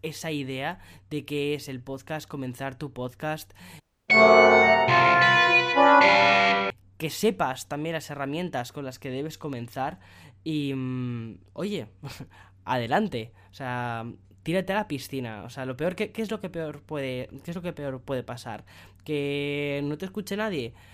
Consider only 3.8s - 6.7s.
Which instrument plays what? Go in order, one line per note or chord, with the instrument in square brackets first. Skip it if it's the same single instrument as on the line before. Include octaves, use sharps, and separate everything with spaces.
[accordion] F#2 C3 A3 [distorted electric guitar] F#5
[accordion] A#5
[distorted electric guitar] C2 [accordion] F4
[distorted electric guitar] B4
[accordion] C#4 D4 B5
[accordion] G3 [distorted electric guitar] B4 F5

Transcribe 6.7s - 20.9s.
que sepas también las herramientas con las que debes comenzar y mm, oye, adelante, o sea, tírate a la piscina, o sea, lo peor que ¿qué es lo que peor puede qué es lo que peor puede pasar? Que no te escuche nadie,